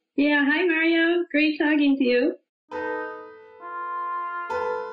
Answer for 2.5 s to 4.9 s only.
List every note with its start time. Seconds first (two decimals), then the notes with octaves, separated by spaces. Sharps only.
2.71 D#4 A4 B4
3.61 F4
4.49 A4 B4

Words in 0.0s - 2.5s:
Yeah, hi Mario. Great talking to you.